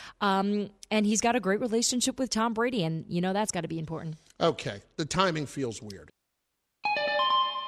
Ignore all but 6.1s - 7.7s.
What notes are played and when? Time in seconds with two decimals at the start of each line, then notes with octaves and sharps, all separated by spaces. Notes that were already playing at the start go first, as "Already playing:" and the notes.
6.85 G#5
6.97 D5
7.08 D5
7.19 C6
7.30 C6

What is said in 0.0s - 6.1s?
Um, and he's got a great relationship with Tom Brady, and you know that's got to be important. Okay, the timing feels weird.